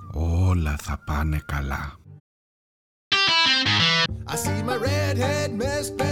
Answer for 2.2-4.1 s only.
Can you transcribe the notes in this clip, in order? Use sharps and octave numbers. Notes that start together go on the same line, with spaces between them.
G4
E4
C4
G#2
E3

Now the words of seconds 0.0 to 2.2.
Όλα θα πάνε καλά.